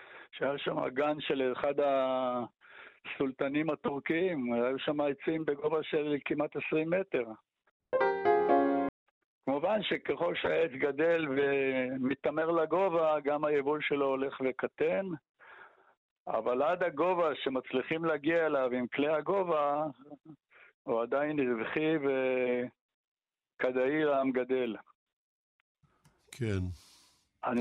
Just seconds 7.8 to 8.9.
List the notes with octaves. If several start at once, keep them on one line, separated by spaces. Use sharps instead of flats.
C5
G4 A#4
F4 G#4
C#4 F4